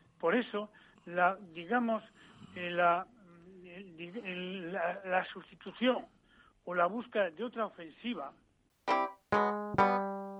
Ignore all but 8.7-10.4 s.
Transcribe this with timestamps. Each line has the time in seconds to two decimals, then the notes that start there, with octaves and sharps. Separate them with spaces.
8.88 G3 C4 E4 G4
9.32 B2 F#3 G#3 B3
9.78 B2 F#3 G3 B3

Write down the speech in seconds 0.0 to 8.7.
por eso la digamos eh, la, la, sustitución o la búsqueda de otra ofensiva